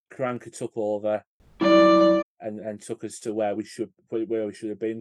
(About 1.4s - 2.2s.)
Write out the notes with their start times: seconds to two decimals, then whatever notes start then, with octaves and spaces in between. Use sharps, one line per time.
1.61 F#3 G3 E4 D5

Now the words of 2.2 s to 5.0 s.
and, and took us to where we should where we should have been.